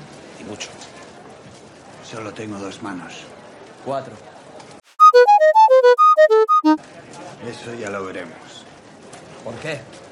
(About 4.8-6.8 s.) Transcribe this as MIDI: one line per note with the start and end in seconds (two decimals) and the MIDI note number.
5.00 5.09 87
5.14 5.25 71
5.27 5.37 80
5.40 5.50 75
5.54 5.68 81
5.69 5.82 72
5.82 5.93 71
5.98 6.13 87
6.17 6.25 75
6.30 6.43 69
6.48 6.59 87
6.64 6.73 63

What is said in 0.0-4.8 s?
Y mucho. Solo tengo dos manos. Cuatro.